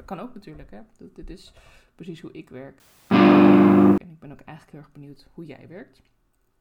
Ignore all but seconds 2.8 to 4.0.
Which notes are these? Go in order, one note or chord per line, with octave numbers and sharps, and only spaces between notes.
G2 B2 G3 D4 F4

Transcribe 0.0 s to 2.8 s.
Dat kan ook natuurlijk. Hè? Dit is precies hoe ik werk.